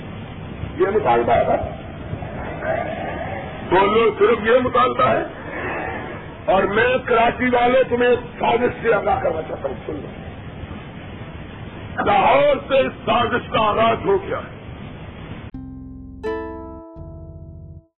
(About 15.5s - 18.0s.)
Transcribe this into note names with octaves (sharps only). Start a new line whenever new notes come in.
F1 C2 C4
E4 A4
F#1 D#2